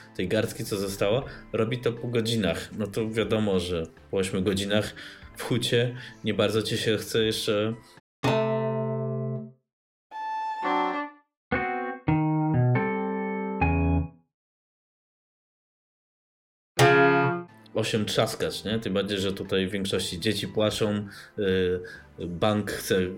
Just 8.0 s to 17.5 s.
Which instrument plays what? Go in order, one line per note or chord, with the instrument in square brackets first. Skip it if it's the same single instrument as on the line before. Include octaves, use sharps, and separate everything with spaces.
[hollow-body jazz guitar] C3 A3
[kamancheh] A5
[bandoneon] F#3 C4 F#4 [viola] D4
[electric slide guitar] B3 C4 F#4
D#3
B2
G3 C4 A4
E2 C#3 G#5
[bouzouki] C#3 [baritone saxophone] F3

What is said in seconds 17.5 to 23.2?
8 trzaskać, nie? Tym bardziej, że tutaj w większości dzieci płaczą, yy, bank chce